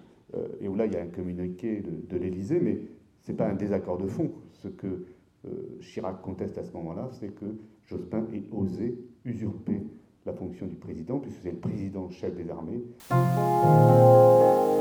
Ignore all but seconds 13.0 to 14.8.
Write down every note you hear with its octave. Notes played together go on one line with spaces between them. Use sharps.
C3 F3 F4
G#3
A#2 D#3 F3
C4
G#4
D#3